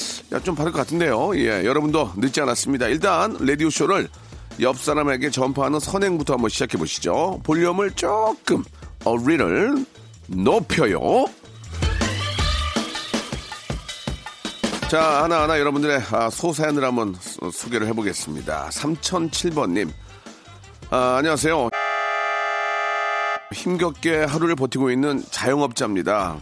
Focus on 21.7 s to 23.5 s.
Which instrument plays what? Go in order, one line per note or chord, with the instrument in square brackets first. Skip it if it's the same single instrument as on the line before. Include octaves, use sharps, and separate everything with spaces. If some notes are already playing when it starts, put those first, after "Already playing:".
[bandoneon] G#4 D5 E5 F5 G5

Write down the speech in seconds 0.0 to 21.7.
야, 좀 받을 것 같은데요. 예, 여러분도 늦지 않았습니다. 일단, 라디오 쇼를 옆 사람에게 전파하는 선행부터 한번 시작해 보시죠. 볼륨을 조금, 어리를 높여요. 자, 하나하나 여러분들의 아, 소사연을 한번 소- 소개를 해보겠습니다. 3007번님. 아, 안녕하세요.